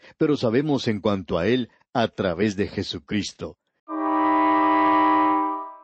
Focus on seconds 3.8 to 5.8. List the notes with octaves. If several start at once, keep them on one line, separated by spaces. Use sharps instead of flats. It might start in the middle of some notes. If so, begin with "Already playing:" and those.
D#4 G4 C#5 E5 B5 D6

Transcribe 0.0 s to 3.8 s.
Pero sabemos en cuanto a Él a través de Jesucristo.